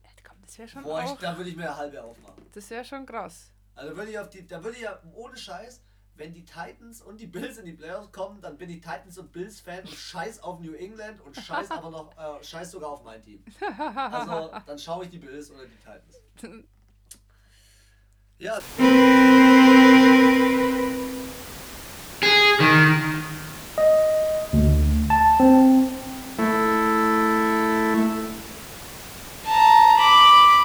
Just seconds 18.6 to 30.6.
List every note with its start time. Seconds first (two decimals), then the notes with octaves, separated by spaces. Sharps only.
18.79 C4 A#4 B4
22.23 G#4
22.60 D#3
23.78 D#5
24.53 D2
25.10 A5
25.40 C4
26.39 A3 E4
29.46 A5 A#5
29.97 B5 D6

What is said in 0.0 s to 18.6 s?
Ja, komm, das wäre schon Boah, ich, da würde ich mir eine halbe aufmachen. das wäre schon krass. Also würde ich auf die, da würde ich ja ohne Scheiß, wenn die Titans und die Bills in die Playoffs kommen, dann bin ich Titans und Bills Fan und scheiß auf New England und scheiß aber noch, äh, scheiß sogar auf mein Team. Also dann schaue ich die Bills oder die Titans. Ja, So.